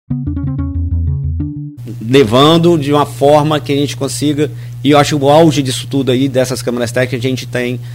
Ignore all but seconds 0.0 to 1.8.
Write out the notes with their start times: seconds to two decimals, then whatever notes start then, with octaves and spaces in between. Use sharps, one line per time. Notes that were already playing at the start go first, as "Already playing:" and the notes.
0.10 C#3 B3
0.26 E2 D4
0.36 C#4
0.43 C#3 C4
0.58 E2 C#4
0.74 E2
0.91 E2
1.07 C#3
1.23 E2
1.39 D3 D4
1.56 D3